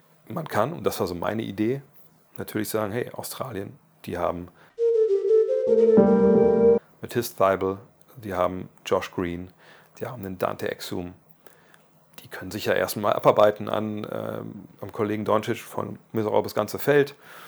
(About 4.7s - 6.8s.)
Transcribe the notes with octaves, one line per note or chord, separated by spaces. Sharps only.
A#4
A4
G4
A4
C5
A3 A#4
A#4
A4
G3
A#4
A3
G3
A3